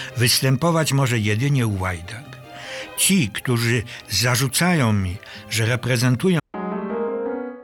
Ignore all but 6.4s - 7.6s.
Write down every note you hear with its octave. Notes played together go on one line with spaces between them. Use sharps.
F#3 G#3
G3 A3
G#3 A#3
A#3 C4
B3 C#4